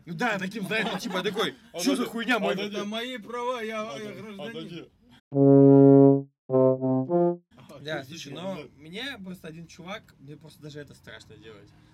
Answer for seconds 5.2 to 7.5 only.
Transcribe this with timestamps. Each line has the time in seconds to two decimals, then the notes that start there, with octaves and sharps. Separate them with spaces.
5.34 C#3
6.51 C3
6.80 C3
7.09 F3